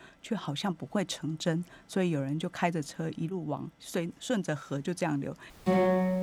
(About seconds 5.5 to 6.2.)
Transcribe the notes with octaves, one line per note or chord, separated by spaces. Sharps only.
F#3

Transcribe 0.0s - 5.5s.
却好像不会成真。所以有人就开着车一路往顺顺着河就这样流